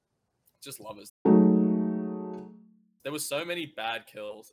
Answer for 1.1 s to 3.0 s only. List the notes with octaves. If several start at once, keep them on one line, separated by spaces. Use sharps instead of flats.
F#3 G#3 A3 D#4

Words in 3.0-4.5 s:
There were so many bad kills.